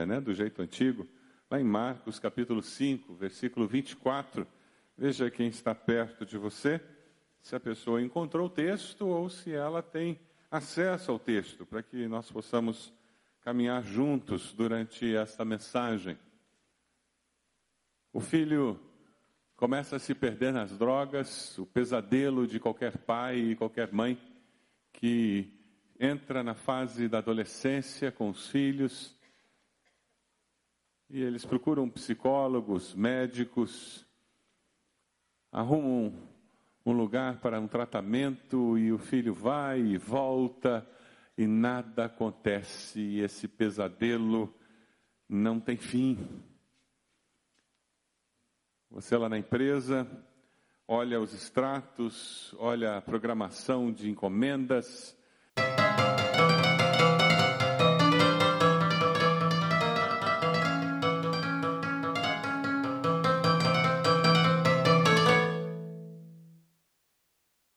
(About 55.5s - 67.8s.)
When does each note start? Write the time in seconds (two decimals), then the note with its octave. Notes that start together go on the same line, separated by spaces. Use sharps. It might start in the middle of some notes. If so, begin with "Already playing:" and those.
55.57 C3 E5
55.78 G#3 E5
55.98 C3 F5
56.18 C3 F5
56.34 E3 F#5
56.49 G5
56.58 C3
56.63 F#5
56.79 C3 F5
56.93 F#5
56.99 E3 F5
57.19 C3 F#5
57.30 F5
57.38 C3 F#5
57.60 C3 F5
57.79 E3 D#5
57.99 D4 D5
58.12 B4
58.19 G3 C5
58.40 G3 C5
58.60 E3 C#5
58.81 G3
58.90 D5
59.01 E3
59.15 C#5
59.20 E3 D5
59.41 E3
59.51 D5
59.61 G3
59.71 E5
59.81 A#3 D#5
59.96 G3 E5
60.11 E5
60.22 G3 E5
60.42 E3 F5
60.54 E5
60.62 C#4 F5
60.82 C#4
61.02 E3 F#5
61.23 E3
61.33 G5
61.43 C#4
61.63 E3
61.83 C#4
62.03 E3
62.15 F5
62.23 G#3 F#5
62.43 C#4
62.64 C#4
62.84 C3
63.04 E3
63.24 C4
63.44 E3 G5
63.60 C3 G5
63.74 F#5
63.84 C4
64.04 E3 G5
64.24 E3 G5
64.35 F#5
64.44 C4
64.65 C3 E5
64.85 E3 D5
65.05 A3 C#5
65.17 D5
65.26 B3 C#5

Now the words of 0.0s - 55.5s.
né, do jeito antigo. Lá em Marcos, capítulo 5, versículo 24. Veja quem está perto de você, se a pessoa encontrou o texto ou se ela tem acesso ao texto, para que nós possamos caminhar juntos durante esta mensagem. O filho começa a se perder nas drogas, o pesadelo de qualquer pai e qualquer mãe que entra na fase da adolescência com os filhos e eles procuram psicólogos, médicos, arrumam um lugar para um tratamento e o filho vai e volta e nada acontece, e esse pesadelo não tem fim. Você lá na empresa, olha os extratos, olha a programação de encomendas,